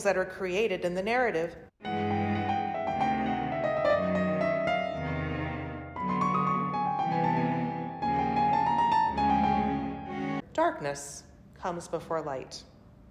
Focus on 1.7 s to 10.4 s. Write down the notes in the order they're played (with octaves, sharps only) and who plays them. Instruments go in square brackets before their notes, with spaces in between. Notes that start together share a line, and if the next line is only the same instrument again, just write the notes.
[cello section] G2 E3 G#3 [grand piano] F#5
[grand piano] G5
F#5
G5
E5
[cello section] D2 C3 D#3 [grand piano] G5
[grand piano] G5
F#5
E5
D#5
E5
D5
[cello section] F#2 D#3 F#3 [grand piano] D#5
[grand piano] D#5
E5
F5
[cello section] E2 C3 D#3
[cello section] D3 F#3 B3 [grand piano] B5
[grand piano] C6
C#6
D#6
C#6
G#5
G5
[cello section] C3 E3 G3 B3 [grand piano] G5
[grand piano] G#5
A5
G#5
[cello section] D#2 C#3 F3 A#3 [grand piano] G#5
[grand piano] G5
G#5
A5
A#5
A#5
A5
[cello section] D2 C#3 F3 G#3 C#4
[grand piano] G#5
G5
G5
[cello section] D#3 G#3 C#4 F#4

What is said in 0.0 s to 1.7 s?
that are created in the narrative,